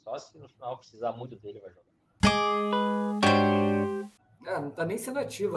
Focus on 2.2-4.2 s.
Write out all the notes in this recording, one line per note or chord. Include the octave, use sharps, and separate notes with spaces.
G#3 G#4 D#5 D6
B4
G#2 D4 F#4 G4 C5 C#5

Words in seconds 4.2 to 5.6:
É, não tá nem sendo ativo.